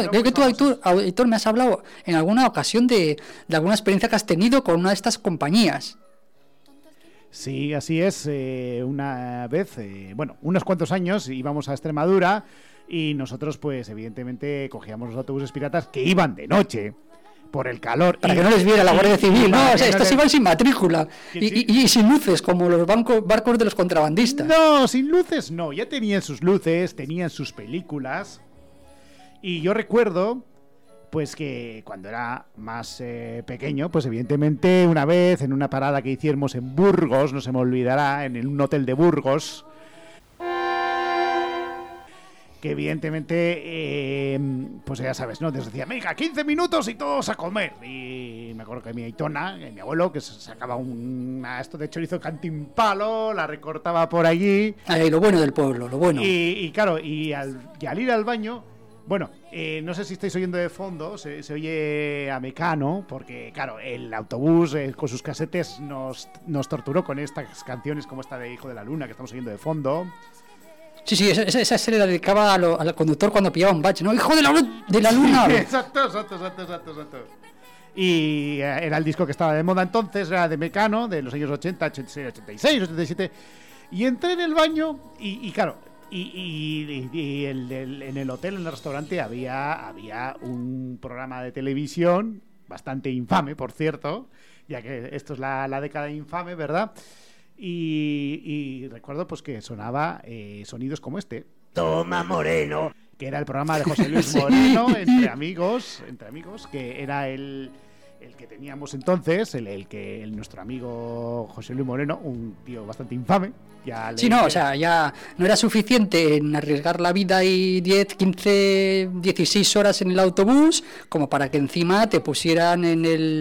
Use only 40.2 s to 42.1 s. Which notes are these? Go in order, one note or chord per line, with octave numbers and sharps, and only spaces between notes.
C4 F4 B4 G5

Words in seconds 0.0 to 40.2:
Creo que tú, auditor, me has hablado en alguna ocasión de, de alguna experiencia que has tenido con una de estas compañías. Sí, así es. eh, una vez, eh, bueno, unos cuantos años íbamos a Extremadura y nosotros, pues, evidentemente, cogíamos los autobuses piratas que iban de noche por el calor. Para y- que no les viera la Guardia Civil, ¿no? O sea, estos iban sin matrícula Que y, sí. y- y sin luces, como los bancos, barcos de los contrabandistas. No, sin luces no. Ya tenían sus luces, tenían sus películas. Y yo recuerdo, pues que cuando era más eh, pequeño, pues evidentemente una vez en una parada que hicimos en Burgos, no se me olvidará, en un hotel de Burgos,